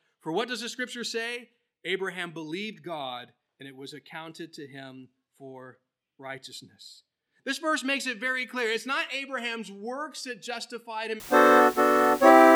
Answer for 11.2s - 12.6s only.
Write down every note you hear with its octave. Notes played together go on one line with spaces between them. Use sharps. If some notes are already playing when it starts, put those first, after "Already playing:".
B3 D4 F#4 A4 C5
B3 D4 F#4 A4
C4 E4 G4 C#5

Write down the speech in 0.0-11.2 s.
For what does the scripture say? Abraham believed God, and it was accounted to him for righteousness. This verse makes it very clear. It's not Abraham's works that justified him.